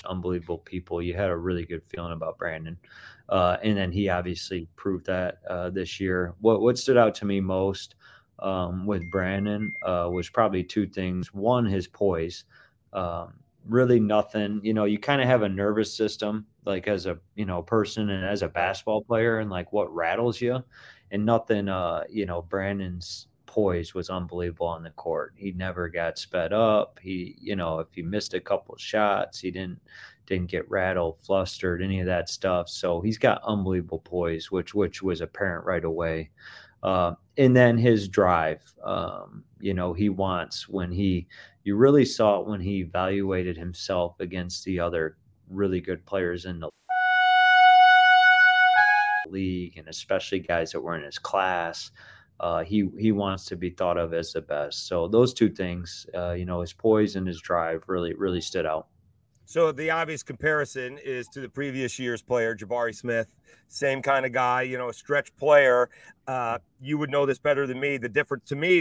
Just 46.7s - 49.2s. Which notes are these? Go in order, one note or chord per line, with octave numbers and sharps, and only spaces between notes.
F#5
G#5